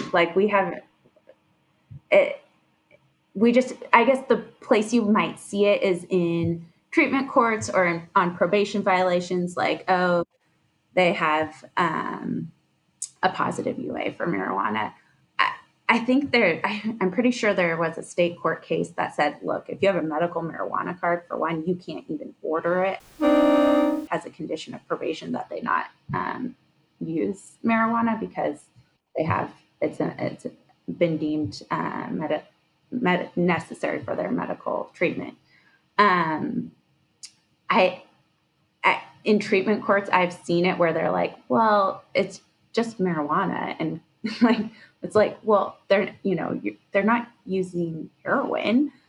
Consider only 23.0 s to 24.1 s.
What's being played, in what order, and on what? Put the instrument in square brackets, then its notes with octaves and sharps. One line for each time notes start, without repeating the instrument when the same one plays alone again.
[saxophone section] C4 D4 D#4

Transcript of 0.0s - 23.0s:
Like we have it. We just I guess the place you might see it is in treatment courts or in, on probation violations. Like oh they have um, a positive UA for marijuana. I, I think there, I, I'm pretty sure there was a state court case that said, look, if you have a medical marijuana card, for one, you can't even order it